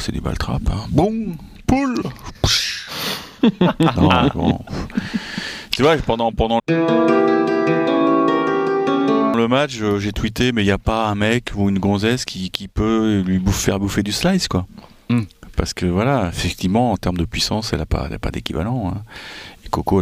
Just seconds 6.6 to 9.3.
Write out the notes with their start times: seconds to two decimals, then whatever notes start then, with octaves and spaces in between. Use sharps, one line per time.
6.68 E3
6.88 A#3
7.08 G4
7.28 E4
7.47 G4
7.67 E3
7.87 C#4
8.07 G4
8.28 A#4
8.47 G4
8.67 G4
8.87 C#4
9.08 A3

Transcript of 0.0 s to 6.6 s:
C'est du ball trap. Hein. Bon, poule Non, bon. Pendant, pendant